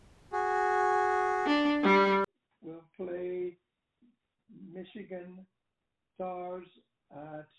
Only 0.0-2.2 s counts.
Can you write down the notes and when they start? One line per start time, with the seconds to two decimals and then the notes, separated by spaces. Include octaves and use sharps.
0.32 F#4 G#4
1.46 D4
1.83 G3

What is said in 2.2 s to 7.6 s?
will play Michigan Stars at